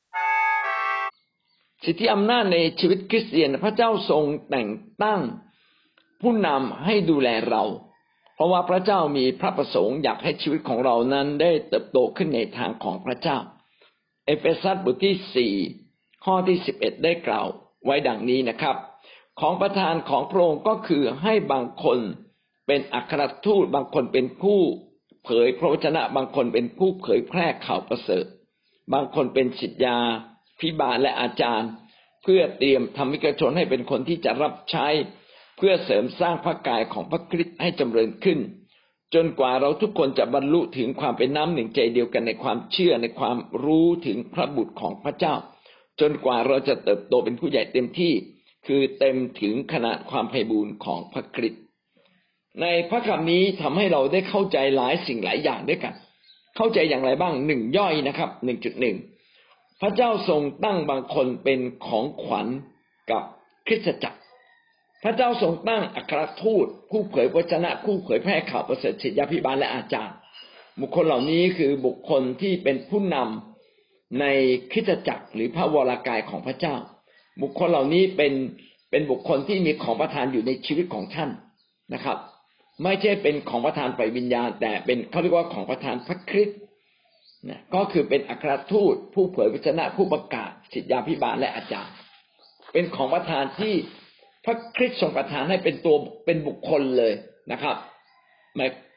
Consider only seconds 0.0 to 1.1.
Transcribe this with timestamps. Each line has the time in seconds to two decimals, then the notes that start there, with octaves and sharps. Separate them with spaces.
0.14 G#4 C#5 F#5 A5
0.63 G4 A4 C5 E5 C#6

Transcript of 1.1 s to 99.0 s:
สิทธิอำนาจในชีวิตคริสเตียน พระเจ้าทรงแต่งตั้งผู้นำให้ดูแลเราเพราะว่าพระเจ้ามีพระประสงค์อยากให้ชีวิตของเรานั้นได้เติบโตขึ้นในทางของพระเจ้าเอเฟซัสบทที่สี่ข้อที่สิบเอ็ดได้กล่าวไว้ดังนี้นะครับของประธานของพระองค์ก็คือให้บางคนเป็นอัครทูตบางคนเป็นผู้เผยพระวจนะ บางคนเป็นผู้เผยแพร่ข่าวประเสริฐบางคนเป็นศิษยาพิบาลและอาจารย์เพื่อเตรียมทำมิกชนให้เป็นคนที่จะรับใช้เพื่อเสริมสร้างพระกายของพระคริสต์ให้จำเริญขึ้นจนกว่าเราทุกคนจะบรรลุถึงความเป็นน้ำหนึ่งใจเดียวกันในความเชื่อในความรู้ถึงพระบุตรของพระเจ้าจนกว่าเราจะเติบโตเป็นผู้ใหญ่เต็มที่คือเต็มถึงขนาดความไพบูรณ์ของพระคริสต์ในพระคำนี้ทำให้เราได้เข้าใจหลายสิ่งหลายอย่างด้วยกันเข้าใจอย่างไรบ้างหนึ่งย่อยนะครับหนึ่งจุดหนึ่งพระเจ้าทรงตั้งบางคนเป็นของขวัญกับคริสตจักรพระเจ้าทรงตั้งอัครทูต ผู้เผยพระชนะผู้เผยแพร่ข่าวประเสริฐศิษยาพิบาลและอาจารย์บุคคลเหล่านี้คือบุคคลที่เป็นผู้นำในคริสตจักรหรือพระวรากายของพระเจ้าบุคคลเหล่านี้เป็นเป็นบุคคลที่มีของประทานอยู่ในชีวิตของท่านนะครับไม่ใช่เป็นของประทานไปวิญญาณ แต่เป็นเขาเรียกว่าของประทานพระคริสต์นะก็คือเป็นอัครทูต ผู้เผยพระชนะผู้ประกาศสิทธยาพิบาลและอาจารย์เป็นของประทานที่พระคริสต์ทรงประทานให้เป็นตัวเป็นบุคคลเลยนะครับหมาย